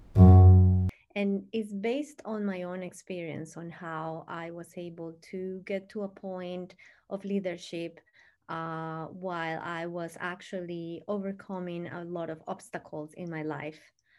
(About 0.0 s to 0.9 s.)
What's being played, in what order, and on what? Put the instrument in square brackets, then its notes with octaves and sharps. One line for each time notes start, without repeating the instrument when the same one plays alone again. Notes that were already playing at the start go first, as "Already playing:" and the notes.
[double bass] F#2